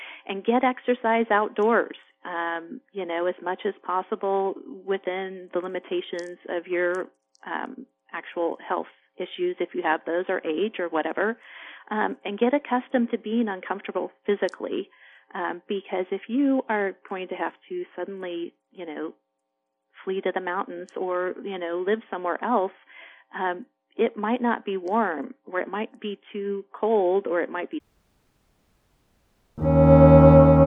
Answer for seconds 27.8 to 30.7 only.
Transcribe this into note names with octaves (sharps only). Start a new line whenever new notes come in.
D#2 C#4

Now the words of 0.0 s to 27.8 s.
And get exercise outdoors. Um, you know, as much as possible within the limitations of your um, actual health issues if you have those or age or whatever, um, and get accustomed to being uncomfortable physically. Um, because if you are going to have to suddenly, you know, flee to the mountains or, you know, live somewhere else, um, it might not be warm, or it might be too cold, or it might be